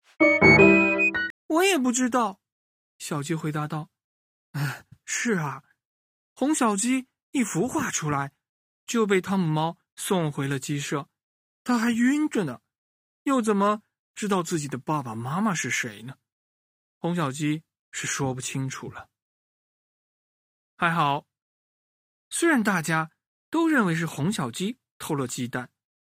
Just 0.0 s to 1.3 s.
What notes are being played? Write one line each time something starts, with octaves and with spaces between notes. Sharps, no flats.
D#4 D5 C#7
A1 D#2 C#7
G3 E4 D#7
D#7
F#6 A#6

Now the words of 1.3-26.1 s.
我也不知道。小鸡回答道：“哎，是啊，红小鸡一孵化出来，就被汤姆猫送回了鸡舍，它还晕着呢，又怎么知道自己的爸爸妈妈是谁呢？红小鸡是说不清楚了。还好，虽然大家都认为是红小鸡偷了鸡蛋，